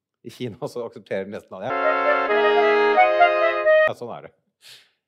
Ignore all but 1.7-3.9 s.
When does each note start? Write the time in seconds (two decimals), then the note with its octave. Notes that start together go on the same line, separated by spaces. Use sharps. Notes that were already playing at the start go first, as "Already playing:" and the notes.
Already playing: C#4 F#4 A4 C5 F5
1.83 D#5
2.04 D5
2.27 A#3 D#4 G#4 D#5
2.35 E5
2.43 D#5
2.56 F5
2.62 E5
2.95 F4 G#4 C5 D#5 F#5
3.18 F5
3.41 E5
3.64 D#5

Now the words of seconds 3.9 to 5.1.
Ja, sånn er det.